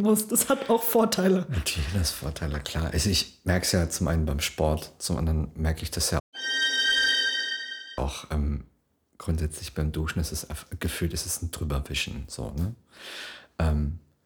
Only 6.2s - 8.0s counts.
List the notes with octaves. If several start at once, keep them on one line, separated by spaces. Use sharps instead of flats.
G6 A#6